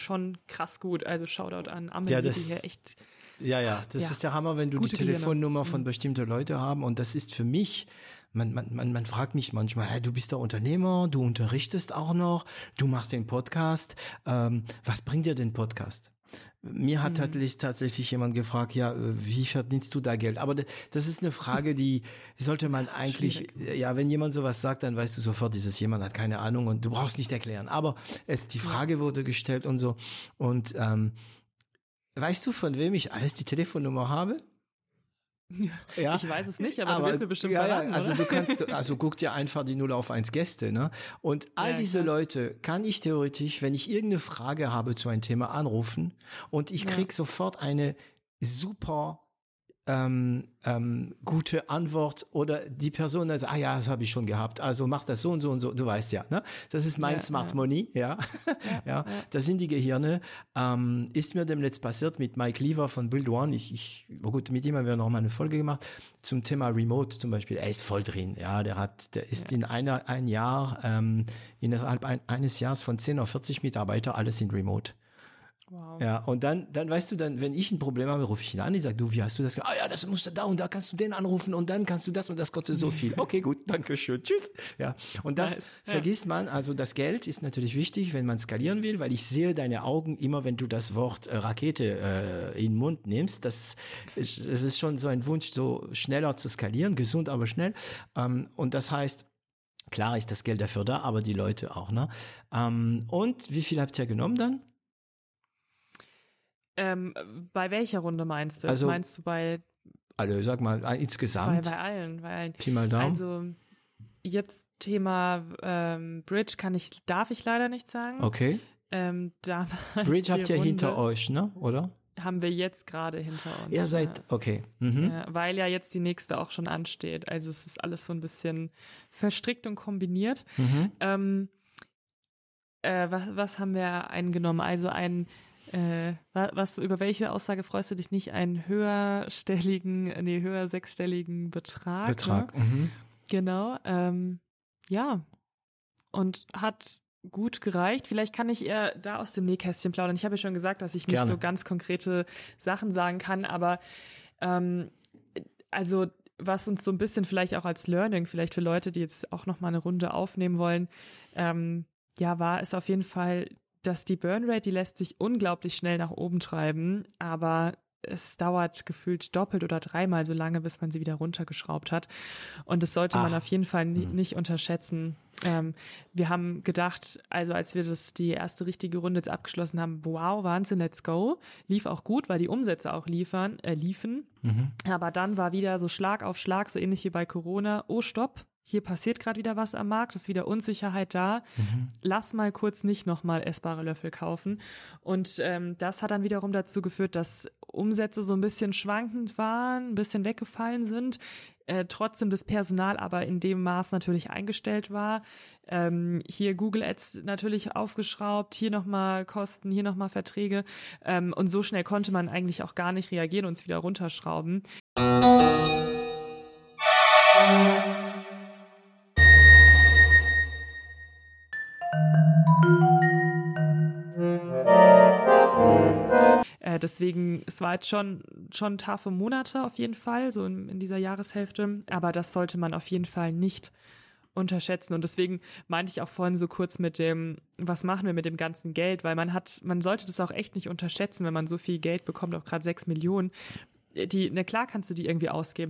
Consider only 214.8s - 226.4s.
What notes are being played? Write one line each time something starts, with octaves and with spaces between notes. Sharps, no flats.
B2
B3
D#3
D#6
D#5 E5 F#5 A5 C#6 D6
G3
D#2 A#6
A6
F5
D#3
E3
B5
F4
F#5
A#6
D#3
F3
C3
F#3 A3 A#4 D5 D#5
A#3 C4 G4 G#4 C5
D2 G#2 E3 A#3
A#3 B3 D#4 B4 C5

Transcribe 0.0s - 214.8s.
schon krass gut. Also Shoutout an Amelie, Ja, das- die hier echt Ja, ja, das Ja. ist der Hammer, wenn du die Gehirne. Telefonnummer von bestimmten Leuten haben und das ist für mich, man, man, man, man fragt mich manchmal, hey, du bist der Unternehmer, du unterrichtest auch noch, du machst den Podcast, ähm, was bringt dir den Podcast? Mir Mhm. hat tatsächlich, tatsächlich jemand gefragt, ja, wie verdienst du da Geld? Aber das ist eine Frage, die sollte man eigentlich, ja, wenn jemand sowas sagt, dann weißt du sofort, dieses jemand hat keine Ahnung und du brauchst nicht erklären. Aber es, die Frage wurde gestellt und so. Und ähm, weißt du, von wem ich alles die Telefonnummer habe? Ja. Ich weiß es nicht, aber, du wirst mir bestimmt ja, verraten, also du kannst, also guck dir einfach die 0 auf 1 Gäste, ne? Und all Ja, diese klar. Leute kann ich theoretisch, wenn ich irgendeine Frage habe zu einem Thema, anrufen und ich Ja. krieg sofort eine super ähm, ähm, gute Antwort oder die Person sagt, ah ja, das habe ich schon gehabt, also mach das so und so und so, du weißt ja, ne? Das ist mein ja, Smart ja. Money, ja. Ja, ja. Das sind die Gehirne. Ähm, ist mir demnächst passiert mit Mike Lever von Build One. Ich, ich oh gut, mit ihm haben wir noch mal eine Folge gemacht zum Thema Remote zum Beispiel. Er ist voll drin, ja. Der hat, der ist in einer ein Jahr ähm, innerhalb ein, eines Jahres von 10 auf 40 Mitarbeiter alles in Remote. Wow. Ja, und dann, dann weißt du, dann, wenn ich ein Problem habe, rufe ich ihn an, ich sage, du, wie hast du das gemacht? Ah ja, das musst du da und da kannst du den anrufen und dann kannst du das und das kostet so viel. Okay, gut, danke schön, tschüss. Ja, und das nice. vergisst man, also das Geld ist natürlich wichtig, wenn man skalieren will, weil ich sehe deine Augen immer, wenn du das Wort äh, Rakete äh, in den Mund nimmst. Das ist, es ist schon so ein Wunsch, so schneller zu skalieren, gesund, aber schnell. Ähm, und das heißt, Klar ist das Geld dafür da, aber die Leute auch, ne? Ähm, und wie viel habt ihr genommen dann? Ähm, bei welcher Runde meinst du? Also, meinst du bei alle, sag mal, äh, insgesamt? Bei, bei allen, bei allen. Pi mal Daumen. Also jetzt Thema ähm, Bridge kann ich, darf ich leider nicht sagen. Okay. Ähm, da Bridge habt ihr Runde, hinter euch, ne? Oder? Haben wir jetzt gerade hinter uns. Ihr seid, ja. okay. Mhm. Ja, weil ja jetzt die nächste auch schon ansteht. Also es ist alles so ein bisschen verstrickt und kombiniert. Mhm. Ähm, äh, was, was haben wir eingenommen? Also ein äh, was, über welche Aussage freust du dich nicht? Einen höherstelligen, nee, höher sechsstelligen Betrag. Betrag, ne? mhm. Genau, ähm, ja. Und hat gut gereicht. Vielleicht kann ich eher da aus dem Nähkästchen plaudern. Ich habe ja schon gesagt, dass ich nicht Gerne. so ganz konkrete Sachen sagen kann, aber ähm, also was uns so ein bisschen vielleicht auch als Learning, vielleicht für Leute, die jetzt auch noch mal eine Runde aufnehmen wollen, ähm, ja, war es auf jeden Fall dass die Burnrate, die lässt sich unglaublich schnell nach oben treiben, aber es dauert gefühlt doppelt oder dreimal so lange, bis man sie wieder runtergeschraubt hat. Und das sollte Ach. man auf jeden Fall nie, hm. nicht unterschätzen. Ähm, wir haben gedacht, also als wir das die erste richtige Runde jetzt abgeschlossen haben, wow, Wahnsinn, let's go. Lief auch gut, weil die Umsätze auch liefern, äh, liefen. Mhm. Aber dann war wieder so Schlag auf Schlag, so ähnlich wie bei Corona. Oh, stopp, hier passiert gerade wieder was am Markt, ist wieder Unsicherheit da. Mhm. Lass mal kurz nicht nochmal essbare Löffel kaufen. Und ähm, das hat dann wiederum dazu geführt, dass Umsätze so ein bisschen schwankend waren, ein bisschen weggefallen sind äh, trotzdem das Personal aber in dem Maß natürlich eingestellt war. Ähm, hier Google Ads natürlich aufgeschraubt, hier nochmal Kosten, hier nochmal Verträge. Ähm, und so schnell konnte man eigentlich auch gar nicht reagieren und es wieder runterschrauben.